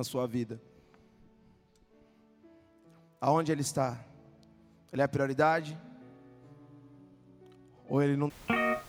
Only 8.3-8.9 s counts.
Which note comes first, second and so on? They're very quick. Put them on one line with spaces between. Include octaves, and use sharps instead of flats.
A#3 F#4 D#5